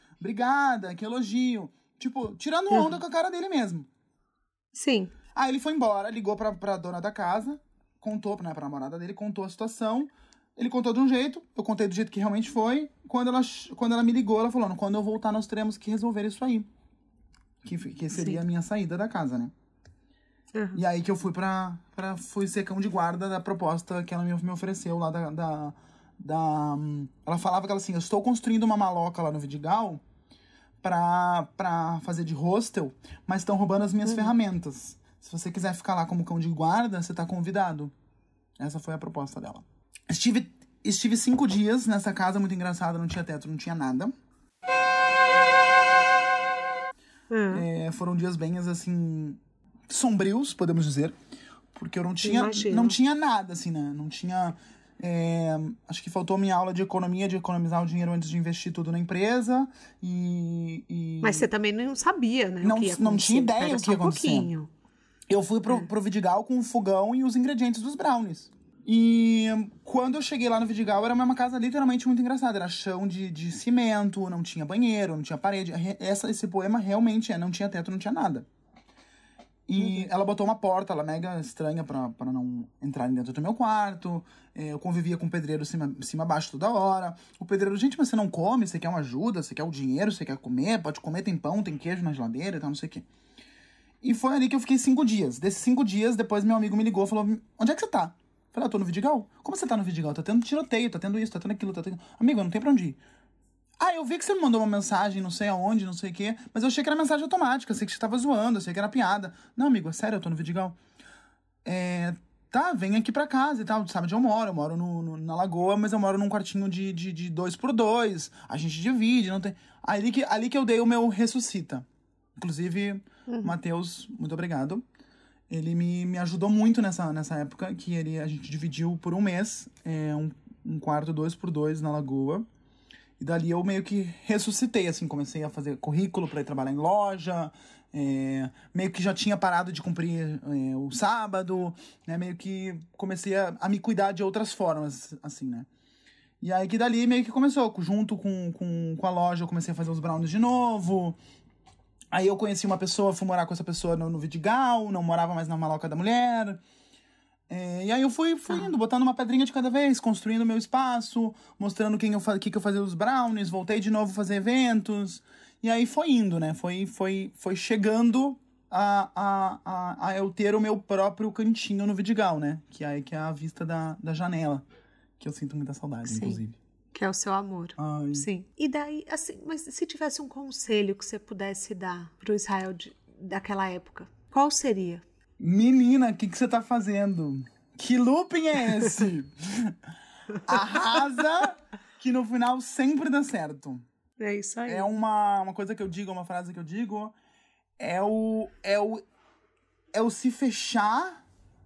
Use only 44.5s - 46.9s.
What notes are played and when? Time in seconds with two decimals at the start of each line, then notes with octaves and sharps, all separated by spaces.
44.66 C5 F#5